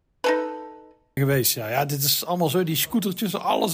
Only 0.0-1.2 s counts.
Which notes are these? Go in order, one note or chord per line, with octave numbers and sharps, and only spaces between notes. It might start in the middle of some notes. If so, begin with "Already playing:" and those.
D#4 A4 B4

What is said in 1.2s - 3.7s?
geweest. Ja, ja, dit is allemaal zo, die scootertjes, alles,